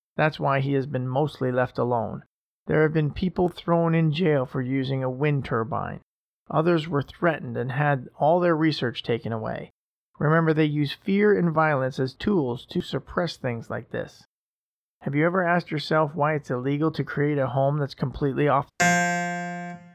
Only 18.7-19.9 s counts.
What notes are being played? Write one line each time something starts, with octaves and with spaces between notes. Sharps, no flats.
F3